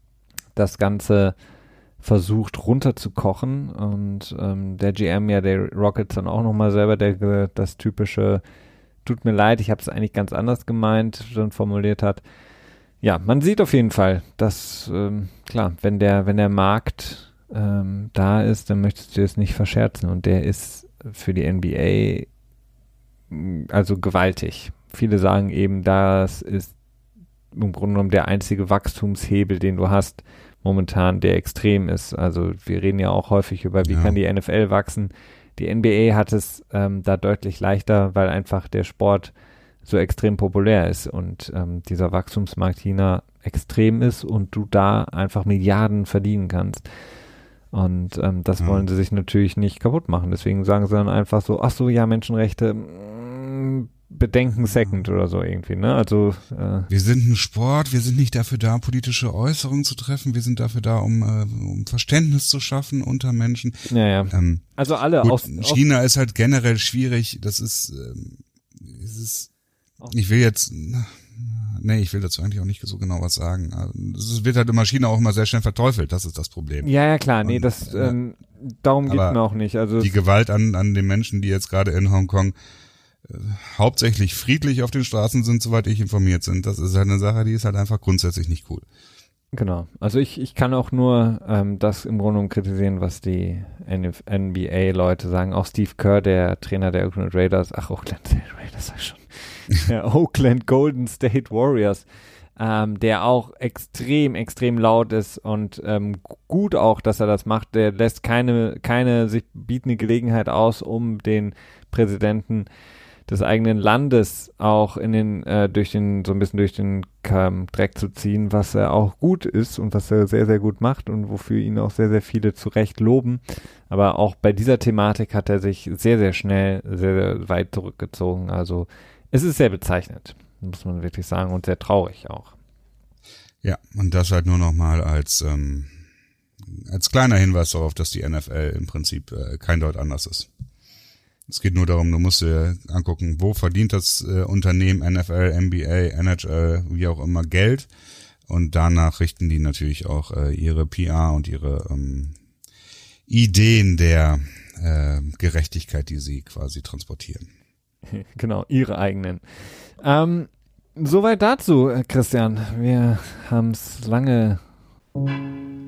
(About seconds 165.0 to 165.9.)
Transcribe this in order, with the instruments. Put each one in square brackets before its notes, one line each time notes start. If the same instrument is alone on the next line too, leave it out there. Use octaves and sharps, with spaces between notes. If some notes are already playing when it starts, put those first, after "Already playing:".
[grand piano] C#3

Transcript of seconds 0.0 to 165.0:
das Ganze versucht runterzukochen und ähm, der GM ja der Rockets dann auch nochmal selber der das typische tut mir leid, ich habe es eigentlich ganz anders gemeint, dann formuliert hat ja, man sieht auf jeden Fall, dass ähm, klar, wenn der, wenn der Markt ähm, da ist, dann möchtest du es nicht verscherzen und der ist für die NBA also gewaltig. Viele sagen eben, das ist im Grunde genommen der einzige Wachstumshebel, den du hast momentan, der extrem ist. Also wir reden ja auch häufig über, wie ja. kann die NFL wachsen. Die NBA hat es ähm, da deutlich leichter, weil einfach der Sport so extrem populär ist und ähm, dieser Wachstumsmarkt China extrem ist und du da einfach Milliarden verdienen kannst. Und ähm, das mhm. wollen sie sich natürlich nicht kaputt machen. Deswegen sagen sie dann einfach so, ach so, ja, Menschenrechte, mm, Bedenken second oder so irgendwie, ne? Also äh, wir sind ein Sport, wir sind nicht dafür da, politische Äußerungen zu treffen, wir sind dafür da, um, äh, um Verständnis zu schaffen unter Menschen. Ja, ja. Ähm, also alle gut, aus China aus ist halt generell schwierig. Das ist, ähm, es ist ich will jetzt, nee, ich will dazu eigentlich auch nicht so genau was sagen. Es wird halt in Maschine auch immer sehr schnell verteufelt, das ist das Problem. Ja, ja, klar, nee, das, äh, ähm, darum geht's mir auch nicht. Also die Gewalt an, an den Menschen, die jetzt gerade in Hongkong hauptsächlich friedlich auf den Straßen sind, soweit ich informiert sind, das ist halt eine Sache, die ist halt einfach grundsätzlich nicht cool. Genau. Also ich, ich kann auch nur ähm, das im Grunde genommen kritisieren, was die NBA-Leute sagen. Auch Steve Kerr, der Trainer der Oakland Raiders, ach Oakland Raiders sag ich schon, der Oakland Golden State Warriors, ähm, der auch extrem, extrem laut ist und ähm, gut auch, dass er das macht. Der lässt keine, keine sich bietende Gelegenheit aus, um den Präsidenten des eigenen Landes auch in den, äh, durch den, so ein bisschen durch den ähm, Dreck zu ziehen, was er auch gut ist und was er sehr, sehr gut macht und wofür ihn auch sehr, sehr viele zu Recht loben. Aber auch bei dieser Thematik hat er sich sehr, sehr schnell, sehr, sehr weit zurückgezogen. Also es ist sehr bezeichnend, muss man wirklich sagen, und sehr traurig auch. Ja, und das halt nur nochmal als, ähm, als kleiner Hinweis darauf, dass die NFL im Prinzip äh, kein Deut anders ist. Es geht nur darum, du musst dir angucken, wo verdient das äh, Unternehmen NFL, NBA, NHL, wie auch immer Geld. Und danach richten die natürlich auch äh, ihre PR und ihre ähm, Ideen der äh, Gerechtigkeit, die sie quasi transportieren. genau, ihre eigenen. Ähm, soweit dazu, äh, Christian. Wir haben es lange